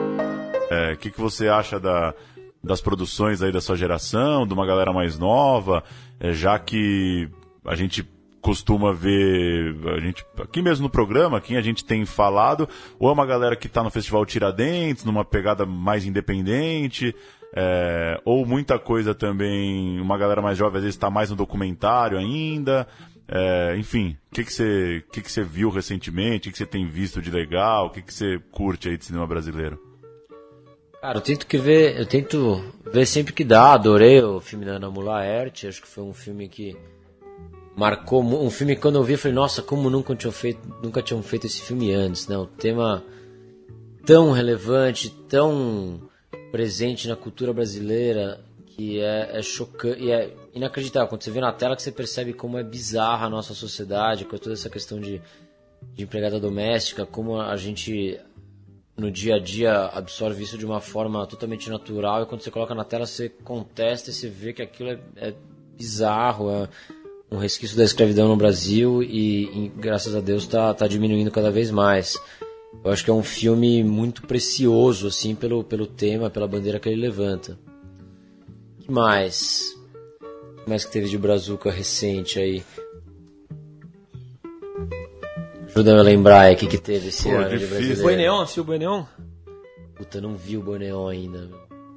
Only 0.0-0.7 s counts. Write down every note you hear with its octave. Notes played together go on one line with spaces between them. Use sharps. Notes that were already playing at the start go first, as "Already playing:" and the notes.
Already playing: D#3 G#3 C4
D#5
C5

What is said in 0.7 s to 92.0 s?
o que, que você acha da, das produções aí da sua geração, de uma galera mais nova, é, já que a gente costuma ver, a gente, aqui mesmo no programa, quem a gente tem falado, ou é uma galera que está no Festival Tiradentes, numa pegada mais independente, é, ou muita coisa também, uma galera mais jovem às vezes está mais no documentário ainda, é, enfim, o que, que, você, que, que você viu recentemente, o que, você tem visto de legal, o que, que você curte aí de cinema brasileiro? Cara, eu tento que ver, eu tento ver sempre que dá. Adorei o filme da Ana Mulaert, acho que foi um filme que marcou um filme que quando eu vi eu falei, nossa, como nunca tinham feito, nunca tinham feito esse filme antes, né? O tema tão relevante, tão presente na cultura brasileira que é, é chocante e é inacreditável quando você vê na tela que você percebe como é bizarra a nossa sociedade com toda essa questão de, de empregada doméstica, como a gente no dia a dia absorve isso de uma forma totalmente natural e quando você coloca na tela você contesta e você vê que aquilo é, é bizarro, é um resquício da escravidão no Brasil e, e, graças a Deus está tá diminuindo cada vez mais. Eu acho que é um filme muito precioso assim pelo, pelo tema, pela bandeira que ele levanta. Que mais? O que mais que teve de Brazuca recente aí? Ajuda-me a lembrar aí o que, que teve esse Pô, ano de difícil. brasileiro. Boi Neon, assistiu o Boi Neon? Puta, não vi o Boi Neon ainda.